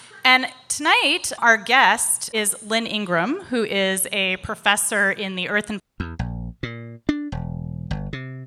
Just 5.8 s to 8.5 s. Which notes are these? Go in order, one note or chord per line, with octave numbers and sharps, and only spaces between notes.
E2
A#1
A#2
D4
E1
G1
C3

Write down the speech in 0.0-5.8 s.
And tonight, our guest is Lynn Ingram, who is a professor in the Earth and